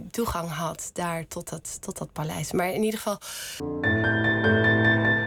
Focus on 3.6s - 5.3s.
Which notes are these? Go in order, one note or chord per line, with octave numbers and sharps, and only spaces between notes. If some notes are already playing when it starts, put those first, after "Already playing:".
Already playing: F2 D3
A2 A6
G6
A6
A2 G6
A6
A6
A6